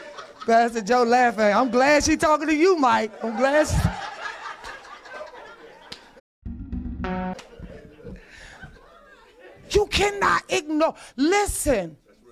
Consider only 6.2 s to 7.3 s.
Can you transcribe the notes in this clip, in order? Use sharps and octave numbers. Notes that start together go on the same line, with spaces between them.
A#3
C#4
B3
A#3
F3
F#3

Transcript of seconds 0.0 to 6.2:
Pastor Joe laughing. I'm glad she's talking to you, Mike. I'm glad. She...